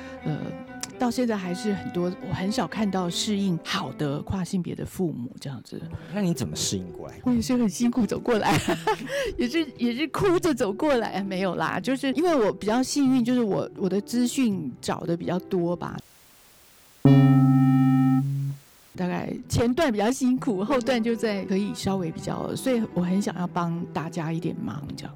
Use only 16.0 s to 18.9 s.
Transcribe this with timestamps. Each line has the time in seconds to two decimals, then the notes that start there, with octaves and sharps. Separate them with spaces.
17.05 C#3 C4